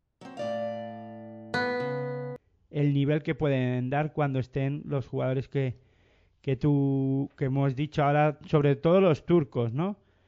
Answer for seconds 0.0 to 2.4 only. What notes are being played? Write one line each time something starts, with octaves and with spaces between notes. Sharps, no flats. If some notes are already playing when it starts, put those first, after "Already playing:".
F#3 C4
A2 D5 F5
B3
C#3